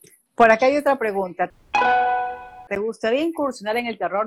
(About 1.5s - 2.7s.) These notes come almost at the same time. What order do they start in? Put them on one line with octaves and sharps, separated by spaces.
G#5 B5 B4 F#5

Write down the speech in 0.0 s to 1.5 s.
Por acá hay otra pregunta.